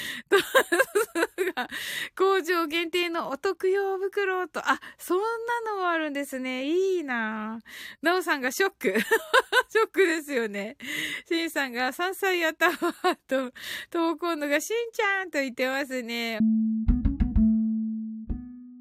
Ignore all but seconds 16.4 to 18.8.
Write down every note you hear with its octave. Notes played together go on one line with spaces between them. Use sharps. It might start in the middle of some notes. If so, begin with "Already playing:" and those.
Already playing: A3
B3
C#4
B3
A3
B3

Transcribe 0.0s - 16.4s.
と、工場限定のお得用袋と、あ、そんなのもあるんですね。いいなぁなおさんがショック。ショックですよね。しんさんが3歳やったわ、と、と、今度がしんちゃんと言ってますね。